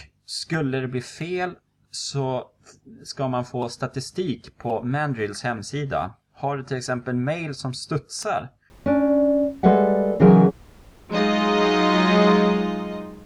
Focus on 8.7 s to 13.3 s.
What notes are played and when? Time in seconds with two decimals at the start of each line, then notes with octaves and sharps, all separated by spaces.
8.86 C#4 D4
9.63 G3 G#3 A4 B4 E5 F#5
10.20 C#3 E3 F#3 G#3 D#4 A#4
11.11 F#3 G#3 D#4 F4 D#5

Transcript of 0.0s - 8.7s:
skulle det bli fel så ska man få statistik på Mandrills hemsida. Har du till exempel mail som studsar